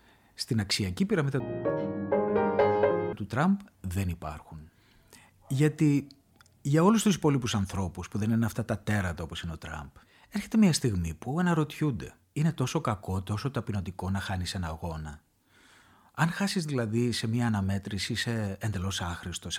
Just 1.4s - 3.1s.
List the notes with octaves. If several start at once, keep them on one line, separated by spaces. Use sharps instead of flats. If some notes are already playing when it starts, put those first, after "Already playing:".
Already playing: C2 A#2 G#3 D#5
F3
D#3 A#4 C#5
G2
G2
G#3 G#4 C5
G#3
G4 A#4
G2
G#2 G#4 C5
G#2
G#4 C5
F3